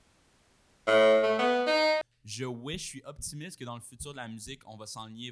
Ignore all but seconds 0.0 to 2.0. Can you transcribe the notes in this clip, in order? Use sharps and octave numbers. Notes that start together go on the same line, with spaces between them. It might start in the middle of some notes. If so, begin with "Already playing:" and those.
A2
A3
B3
D#4